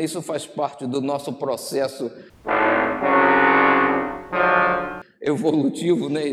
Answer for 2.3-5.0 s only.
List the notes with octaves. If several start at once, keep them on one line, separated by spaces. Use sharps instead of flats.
G#1 A2
C2 C#3 F#3 D4 F#4
G#2 D3 F3 F#3